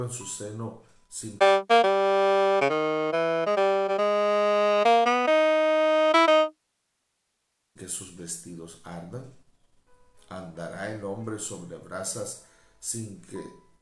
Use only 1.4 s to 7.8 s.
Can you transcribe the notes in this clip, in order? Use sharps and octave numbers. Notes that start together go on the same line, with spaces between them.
G3
A#3
G3
C#3
D#3
E3
G#3
G3
G3
G#3
A#3
B3
D#4
E4
D#4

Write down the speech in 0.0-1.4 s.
en su seno sin